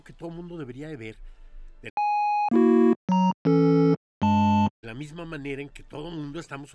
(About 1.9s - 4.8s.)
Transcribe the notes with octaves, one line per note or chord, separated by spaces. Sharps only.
G#5
A#3 E4 F#4
F#3 A#5
E3 C#4 A4
G2 G#3 A5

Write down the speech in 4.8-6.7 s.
la misma manera en que todo el mundo estamos